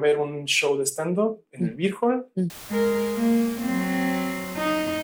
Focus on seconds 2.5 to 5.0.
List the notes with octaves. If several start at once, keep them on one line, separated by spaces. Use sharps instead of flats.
G#3 A#4
A#3
F#3 C4
D#4